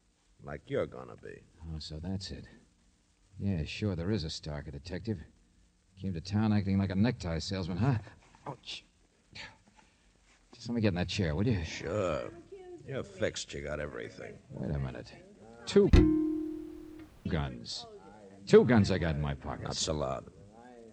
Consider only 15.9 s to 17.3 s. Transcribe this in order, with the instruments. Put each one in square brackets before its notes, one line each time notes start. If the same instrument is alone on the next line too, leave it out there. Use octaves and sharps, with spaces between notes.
[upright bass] D#4 F4